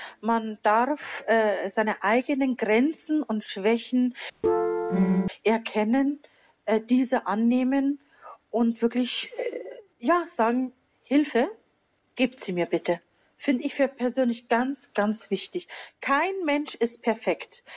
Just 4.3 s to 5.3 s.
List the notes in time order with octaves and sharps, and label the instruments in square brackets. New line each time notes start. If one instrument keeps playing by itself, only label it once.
[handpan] F4 A4
[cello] F#3 G3